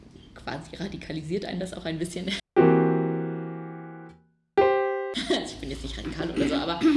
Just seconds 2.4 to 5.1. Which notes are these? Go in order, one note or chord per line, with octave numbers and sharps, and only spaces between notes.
E3 A#3 C4 F#4 G4
G4 C5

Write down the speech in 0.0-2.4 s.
quasi radikalisiert einen das auch ein bisschen.